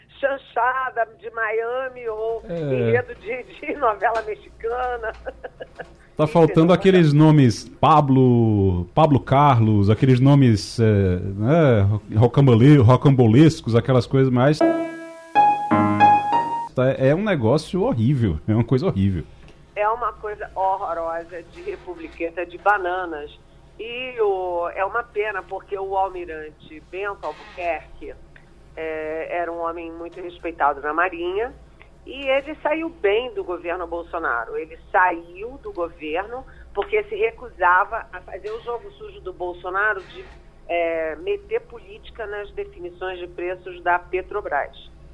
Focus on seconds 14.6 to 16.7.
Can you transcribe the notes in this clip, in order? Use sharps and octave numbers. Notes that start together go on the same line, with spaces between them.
E4
G#5
G#2
G#5
A#5